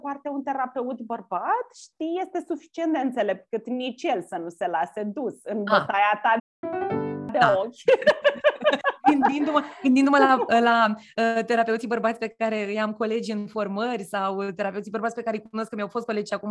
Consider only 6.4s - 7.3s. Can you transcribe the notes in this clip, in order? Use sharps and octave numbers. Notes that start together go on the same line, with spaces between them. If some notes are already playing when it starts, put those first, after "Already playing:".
E4
F#4
G4
G2 D3 G3 B3 D4 A4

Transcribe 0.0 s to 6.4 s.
parte un terapeut bărbat, știi, este suficient de înțelept cât nici el să nu se lase dus în ah, bătaia ta